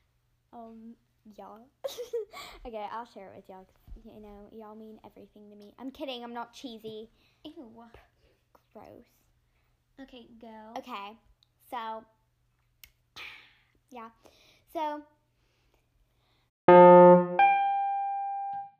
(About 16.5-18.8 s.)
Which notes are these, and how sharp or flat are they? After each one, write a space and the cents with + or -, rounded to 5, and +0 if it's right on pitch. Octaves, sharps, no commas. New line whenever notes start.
F3 +30
G5 +25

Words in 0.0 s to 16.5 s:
Um, yeah. okay, I'll share it with y'all. you know, y'all mean everything to me. I'm kidding. I'm not cheesy. Ew. Gross. Okay, go. Okay, so yeah, so